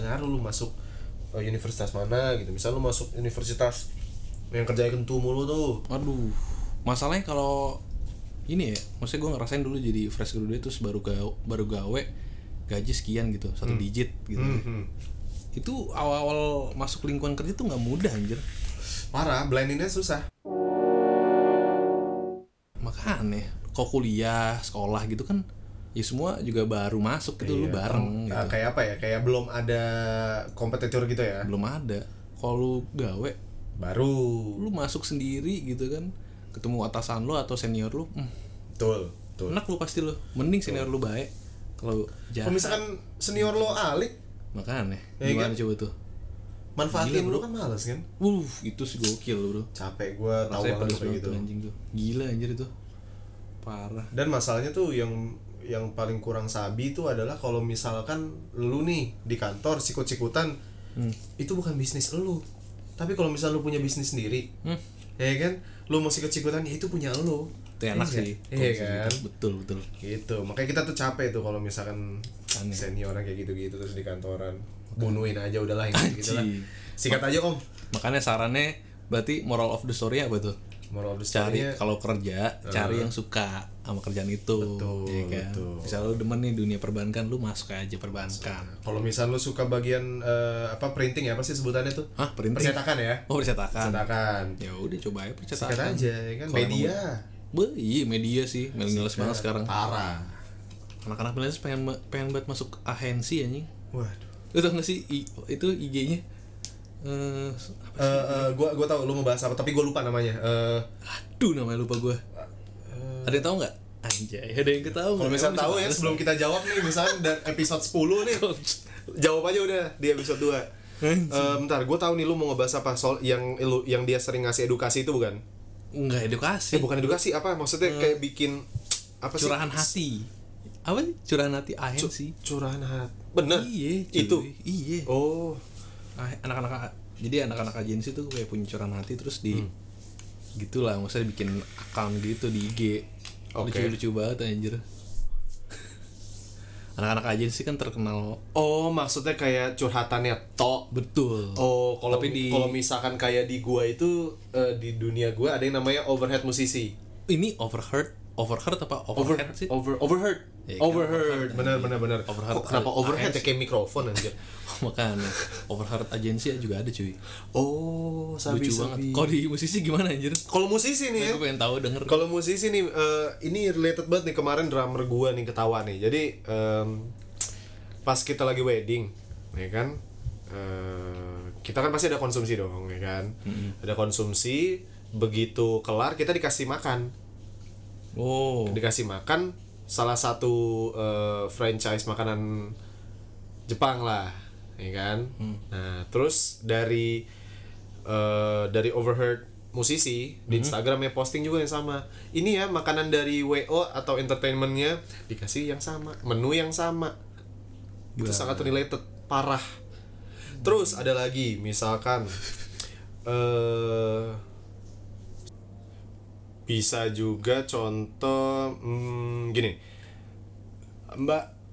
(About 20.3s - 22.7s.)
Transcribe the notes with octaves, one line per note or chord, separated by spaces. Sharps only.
D#2 A#2 F#3 A#3 D4 F#4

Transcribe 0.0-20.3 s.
ngaruh lu masuk eh, universitas mana gitu. Misal lu masuk universitas yang kerjanya kentu mulu tuh. Aduh. Masalahnya kalau ini ya maksudnya gue ngerasain dulu jadi fresh graduate terus baru gawe, baru gawe gaji sekian gitu satu digit gitu. Mhm. itu awal-awal masuk lingkungan kerja tuh nggak mudah anjir. Parah blendingnya susah.